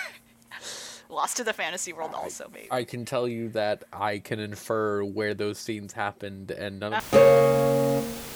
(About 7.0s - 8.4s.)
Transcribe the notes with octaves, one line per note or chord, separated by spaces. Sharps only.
C#3 A#3 C#5